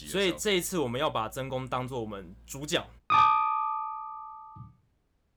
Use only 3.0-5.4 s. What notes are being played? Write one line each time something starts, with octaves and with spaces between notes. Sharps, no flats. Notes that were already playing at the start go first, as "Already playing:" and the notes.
A5 D6 D#6